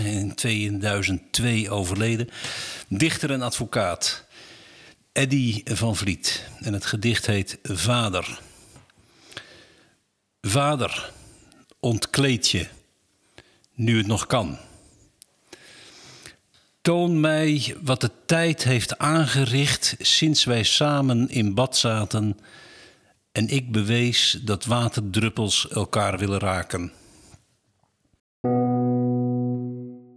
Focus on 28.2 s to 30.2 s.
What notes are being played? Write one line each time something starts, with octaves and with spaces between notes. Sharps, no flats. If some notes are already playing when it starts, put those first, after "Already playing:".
B2 B3